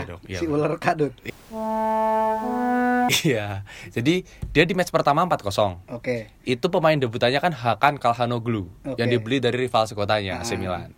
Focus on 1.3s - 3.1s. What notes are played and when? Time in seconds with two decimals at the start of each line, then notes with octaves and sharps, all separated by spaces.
1.51 A3
2.44 B3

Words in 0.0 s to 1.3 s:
dong, iya. Si ular kadut.